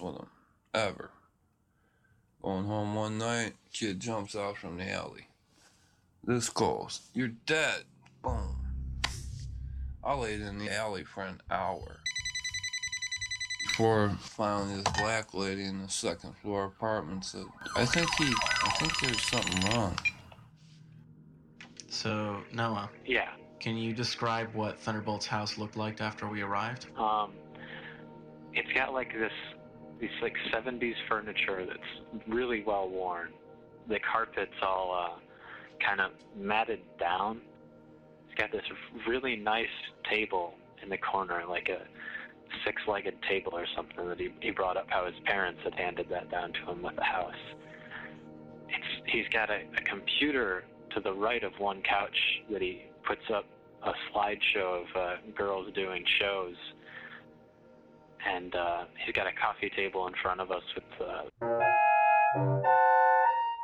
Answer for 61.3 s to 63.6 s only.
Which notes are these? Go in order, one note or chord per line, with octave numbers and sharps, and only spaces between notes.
A#2
E5 F5 G#5
G2 C3
C5 F#5 A5
A#5